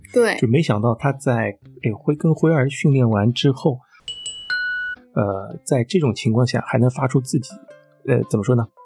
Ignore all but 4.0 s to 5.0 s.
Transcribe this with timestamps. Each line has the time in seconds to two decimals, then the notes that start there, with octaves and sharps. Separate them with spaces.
4.08 F#7
4.26 F#7
4.50 F#6